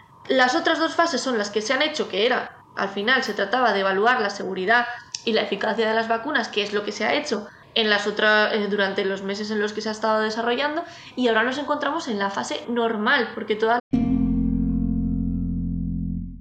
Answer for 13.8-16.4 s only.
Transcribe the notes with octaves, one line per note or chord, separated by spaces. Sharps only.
F1 A3 A#3 C4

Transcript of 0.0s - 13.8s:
Las otras dos fases son las que se han hecho, que era, al final se trataba de evaluar la seguridad y la eficacia de las vacunas, que es lo que se ha hecho en las otras eh, durante los meses en los que se ha estado desarrollando y ahora nos encontramos en la fase normal porque todas